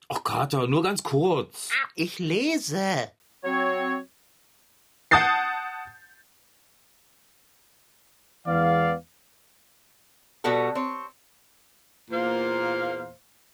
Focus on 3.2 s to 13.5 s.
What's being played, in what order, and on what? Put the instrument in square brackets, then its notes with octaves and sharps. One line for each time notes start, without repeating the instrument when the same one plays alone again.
[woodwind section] F#3 C4 C#5
[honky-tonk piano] F#5 A5 D#6 G6 A6 C7
[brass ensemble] E2 E3 G#3 B3 D5 F5
[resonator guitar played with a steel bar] B2 G3 B3 F#4 A4
C4 C#5
[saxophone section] E2 A#2 A#3 C5 F5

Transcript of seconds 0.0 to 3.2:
Ach, Carter, nur ganz kurz. Ich lese.